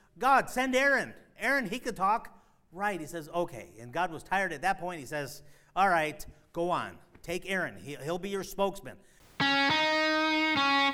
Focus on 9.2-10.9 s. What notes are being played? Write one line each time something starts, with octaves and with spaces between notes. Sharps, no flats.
C#4
D#4
C#4